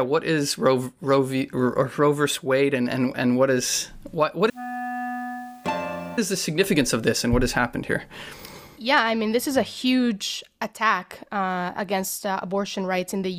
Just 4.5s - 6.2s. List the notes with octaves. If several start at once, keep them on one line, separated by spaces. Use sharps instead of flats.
B3
F2 D5 A5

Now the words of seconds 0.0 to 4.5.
what is Roe, Roe, v, Roe versus Wade, and, and, and what is what what